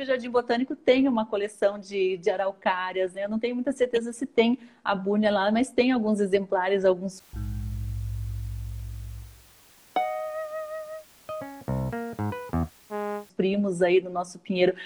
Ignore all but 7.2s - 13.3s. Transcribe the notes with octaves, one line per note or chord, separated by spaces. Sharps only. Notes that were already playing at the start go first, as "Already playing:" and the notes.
A#1 G#2
D#5 F#5
D#5
C#4
C2
A#3
G#2
B4
E2
G#3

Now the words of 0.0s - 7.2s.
o Jardim Botânico tem uma coleção de, de araucárias, né? Eu não tenho muita certeza se tem a búnia lá, mas tem alguns exemplares, alguns